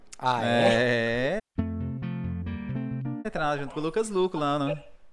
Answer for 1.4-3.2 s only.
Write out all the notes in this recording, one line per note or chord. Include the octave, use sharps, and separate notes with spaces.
F2 A3 C4
C3
C3 F3 A3
F2
D2 G3 A#3
C3
A3 C4
C3
A#3 D4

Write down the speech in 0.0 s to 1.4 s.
Ah, é?